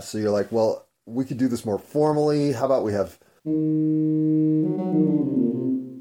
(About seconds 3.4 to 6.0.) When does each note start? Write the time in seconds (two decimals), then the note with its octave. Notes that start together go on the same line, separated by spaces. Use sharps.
3.46 D#3
4.63 F#3
4.77 F#3
4.92 D#3
5.07 D3
5.21 C3
5.36 A#2
5.51 C3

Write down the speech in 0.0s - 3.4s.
So you're like, well, we could do this more formally. How about we have